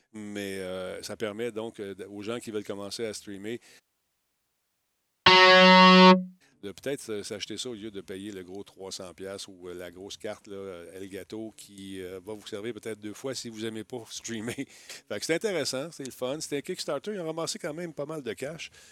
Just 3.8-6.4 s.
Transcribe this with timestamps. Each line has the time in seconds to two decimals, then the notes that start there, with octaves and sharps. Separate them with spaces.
5.27 F#3